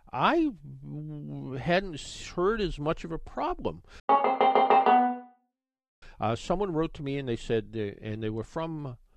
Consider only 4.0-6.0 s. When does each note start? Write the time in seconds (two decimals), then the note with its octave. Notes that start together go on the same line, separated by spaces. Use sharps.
4.09 C#4
4.24 C4
4.41 C4
4.55 C4
4.70 C4
4.86 B3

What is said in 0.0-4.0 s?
I hadn't heard as much of a problem.